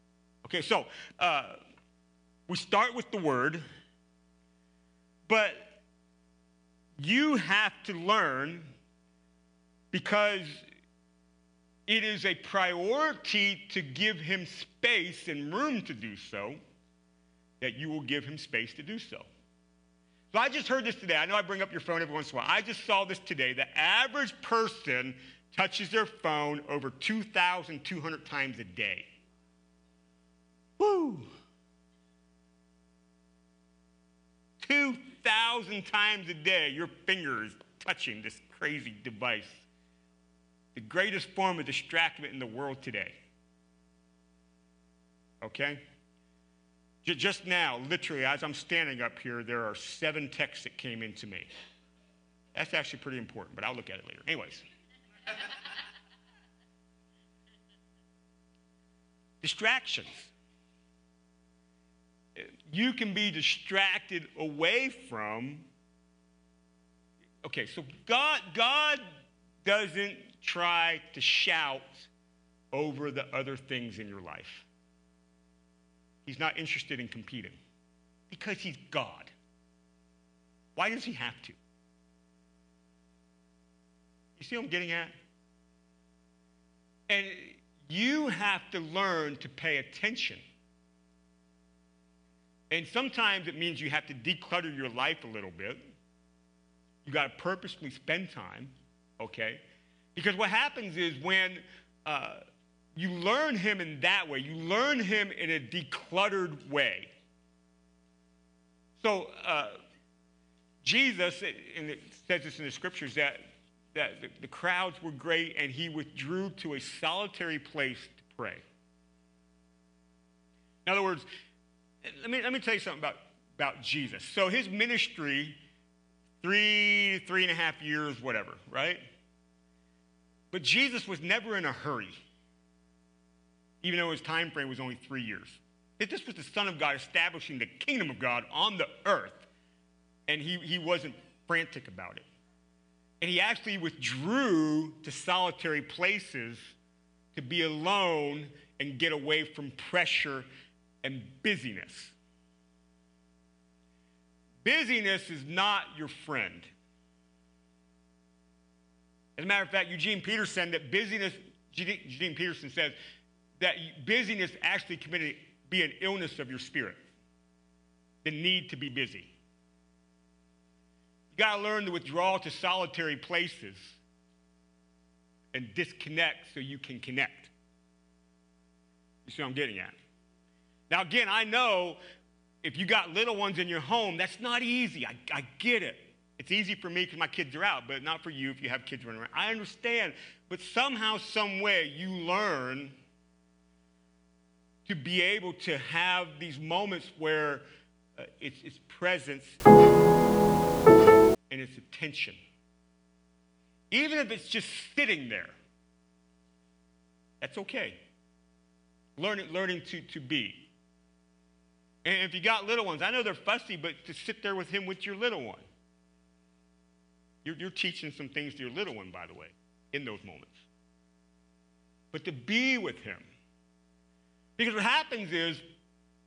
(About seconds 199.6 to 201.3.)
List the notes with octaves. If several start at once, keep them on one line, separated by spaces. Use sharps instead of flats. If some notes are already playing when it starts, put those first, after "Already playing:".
E2 C#3 F3 G#3 B3 G#4
A2 F#3 B3 E4 A4
A4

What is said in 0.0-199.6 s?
Okay, so uh, we start with the word, but you have to learn because it is a priority to give him space and room to do so, that you will give him space to do so. So I just heard this today. I know I bring up your phone every once in a while. I just saw this today. The average person touches their phone over 2,200 times a day. Woo! 2,000 times a day, your finger is touching this crazy device. The greatest form of distraction in the world today. Okay? Just now, literally, as I'm standing up here, there are seven texts that came into me. That's actually pretty important, but I'll look at it later. Anyways. Distractions. You can be distracted away from. Okay, so God, God doesn't try to shout over the other things in your life. He's not interested in competing because he's God. Why does he have to? You see what I'm getting at? And you have to learn to pay attention. And sometimes it means you have to declutter your life a little bit. You got to purposely spend time, okay? Because what happens is when uh, you learn Him in that way, you learn Him in a decluttered way. So, uh, Jesus, it says this in the scriptures, that, that the, the crowds were great and He withdrew to a solitary place to pray. In other words, let me, let me tell you something about, about Jesus. So, his ministry, three, three and a half years, whatever, right? But Jesus was never in a hurry, even though his time frame was only three years. That this was the Son of God establishing the kingdom of God on the earth, and he, he wasn't frantic about it. And he actually withdrew to solitary places to be alone and get away from pressure and busyness. Busyness is not your friend. As a matter of fact, Eugene Peterson, that busyness, Eugene Peterson says that busyness actually can be an illness of your spirit, the need to be busy. You got to learn to withdraw to solitary places and disconnect so you can connect. You see what I'm getting at? Now, again, I know if you got little ones in your home, that's not easy. I, I get it. It's easy for me because my kids are out, but not for you if you have kids running around. I understand. But somehow, some way, you learn to be able to have these moments where uh, it's, it's presence